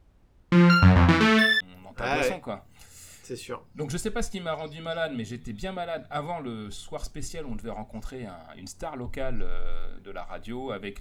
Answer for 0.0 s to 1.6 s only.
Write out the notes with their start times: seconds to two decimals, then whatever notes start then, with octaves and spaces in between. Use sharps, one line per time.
0.52 F3
0.70 F6
0.82 F#2
0.96 F2
1.09 E3
1.21 A3
1.39 A6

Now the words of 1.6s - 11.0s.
dans ta Ah boisson, ouais. quoi. C'est sûr. Donc je sais pas ce qui m'a rendu malade, mais j'étais bien malade avant le soir spécial où on devait rencontrer un- une star locale euh, de la radio avec